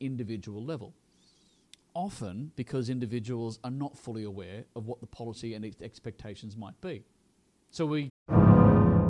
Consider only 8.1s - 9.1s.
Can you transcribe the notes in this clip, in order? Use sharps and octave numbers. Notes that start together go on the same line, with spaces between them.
A1 E2 G#2 C#3 F3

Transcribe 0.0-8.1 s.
individual level. Often because individuals are not fully aware of what the policy and its expectations might be. So we